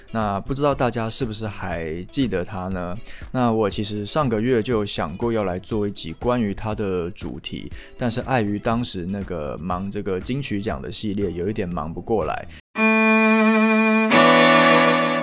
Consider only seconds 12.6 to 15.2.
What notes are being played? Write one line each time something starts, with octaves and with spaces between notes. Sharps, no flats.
A3
E3 B3 D4 C#5 D5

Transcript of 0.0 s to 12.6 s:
那不知道大家是不是还记得他呢？那我其实上个月就想过要来做一集关于他的主题，但是碍于当时那个忙这个金曲奖的系列，有一点忙不过来。